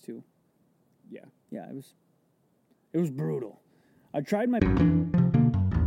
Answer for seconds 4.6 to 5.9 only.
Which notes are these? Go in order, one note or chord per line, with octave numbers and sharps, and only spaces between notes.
G#1 F#2
F2 E3 C#4 D4
C3 F3
B2 D3 A#3
F#2
A1 D#2